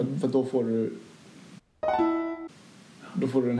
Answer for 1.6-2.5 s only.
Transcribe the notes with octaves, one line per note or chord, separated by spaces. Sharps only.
D#5
F#5
A5
E4